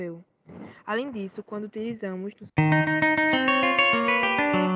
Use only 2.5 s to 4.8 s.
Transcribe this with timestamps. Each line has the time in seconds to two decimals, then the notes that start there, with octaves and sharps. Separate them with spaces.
2.58 D#3
2.72 D#4
2.87 D#4
3.02 D#4
3.18 D#4
3.33 C4
3.48 C#5
3.63 F4
3.79 C#5
3.93 A#3
4.08 B4
4.23 G4
4.39 D4
4.54 F#3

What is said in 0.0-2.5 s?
eu. Além disso, quando utilizamos, nos